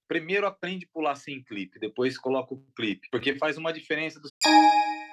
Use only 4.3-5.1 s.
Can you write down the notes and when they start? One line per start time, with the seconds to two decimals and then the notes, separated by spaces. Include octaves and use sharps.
4.41 D#4 G#5 A#6 D7 D#7